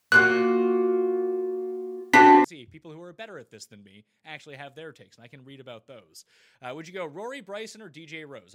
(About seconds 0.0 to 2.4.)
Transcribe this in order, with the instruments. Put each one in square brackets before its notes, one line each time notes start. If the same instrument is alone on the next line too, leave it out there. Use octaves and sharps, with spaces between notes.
[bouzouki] A#3 F4 F#4 [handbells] F#6
[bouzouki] B3 C4 [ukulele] D4 F#4 [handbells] B6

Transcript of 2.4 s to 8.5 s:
see people who are better at this than me actually have their takes and I can read about those. Uh, would you go Rory Bryson or DJ Rose?